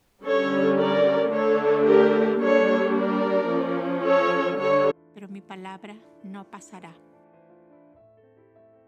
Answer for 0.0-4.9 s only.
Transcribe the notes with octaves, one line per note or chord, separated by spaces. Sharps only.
D3 G3 C#4 A4 C#5
A#4 D5
D3 A3 D4 A4 C#5
G4 A#4
G3 A#3 D4 A4 C#5
A#4 D5
F3 C#4
A4 C#5
D3 G3 A4 C#5